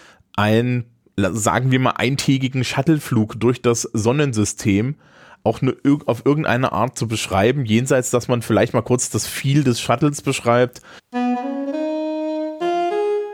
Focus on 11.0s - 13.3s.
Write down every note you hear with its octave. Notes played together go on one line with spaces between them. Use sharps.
B3
B3
C#4
C#4
D#4
F4
G#4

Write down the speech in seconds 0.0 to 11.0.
ein sagen wir mal, eintägigen Shuttleflug durch das Sonnensystem auch eine, auf irgendeine Art zu beschreiben, jenseits, dass man vielleicht mal kurz das Viel des Shuttles beschreibt